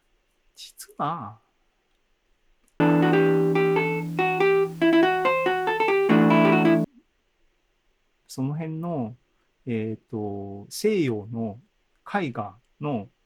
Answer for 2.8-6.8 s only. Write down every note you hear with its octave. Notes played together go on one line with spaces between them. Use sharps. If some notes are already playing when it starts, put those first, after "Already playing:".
Already playing: E3 B3 D4 A4
F#4
G4
G4
A4
F#4
G4
E4
E4
F#4
C5
F#4
A4
A4
G4
E3 A3 D4 F#4
E4
G4
F#4
E4